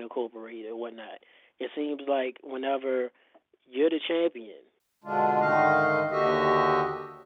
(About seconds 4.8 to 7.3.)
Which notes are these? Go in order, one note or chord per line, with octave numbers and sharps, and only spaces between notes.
B2 D3 G#3 D4 F4
G#2 D3 D#3 A3 D#5 F5
D#2 D3 F#4 G4 D#5 E5